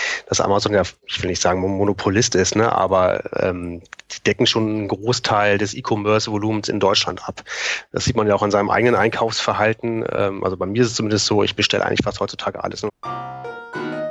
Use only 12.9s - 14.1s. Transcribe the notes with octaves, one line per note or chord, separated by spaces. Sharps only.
C2 A#5 D6
A#4
B2 D#3 F#4 F#5 B5 F#6
D#5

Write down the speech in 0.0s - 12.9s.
dass Amazon ja, ich will nicht sagen Monopolist ist, ne, aber ähm, die decken schon einen Großteil des E-Commerce-Volumens in Deutschland ab. Das sieht man ja auch an seinem eigenen Einkaufsverhalten. Ähm, also bei mir ist es zumindest so, ich bestelle eigentlich fast heutzutage alles nur